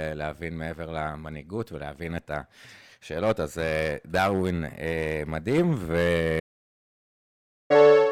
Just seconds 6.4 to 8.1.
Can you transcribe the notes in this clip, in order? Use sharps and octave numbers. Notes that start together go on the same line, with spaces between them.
D3 A4 C#5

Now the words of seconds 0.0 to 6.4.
להבין מעבר למנהיגות ולהבין את השאלות, אז דרווין מדהים,